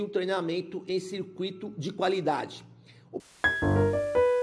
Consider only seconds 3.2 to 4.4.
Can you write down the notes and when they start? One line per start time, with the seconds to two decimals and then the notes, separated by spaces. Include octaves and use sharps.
3.44 G#6
3.62 G1
3.76 A#4
3.93 D5
4.15 B4